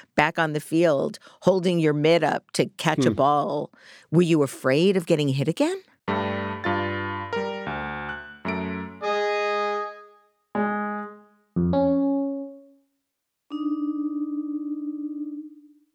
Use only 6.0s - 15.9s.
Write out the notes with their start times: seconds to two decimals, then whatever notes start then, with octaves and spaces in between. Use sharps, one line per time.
6.08 G2 G3 A3
6.64 G2 F4 A6
7.33 G3 A#4
7.66 D2
8.09 F#6
8.45 F#2 A3 D7
9.04 G#4 D#5
10.55 G#3
11.56 F2
11.73 C#4
13.51 D4 D#4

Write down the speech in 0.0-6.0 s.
back on the field, holding your mitt up to catch hmm. a ball, were you afraid of getting hit again?